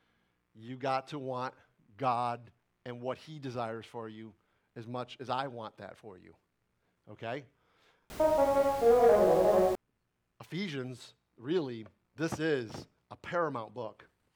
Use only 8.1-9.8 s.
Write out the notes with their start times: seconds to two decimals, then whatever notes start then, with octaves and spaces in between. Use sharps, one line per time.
8.20 D#4
8.38 C#4
8.55 C#4
8.82 A#3
8.91 B3
9.00 A#3
9.08 G#3
9.18 F#3
9.27 E3
9.35 F#3
9.44 G#3
9.53 F#3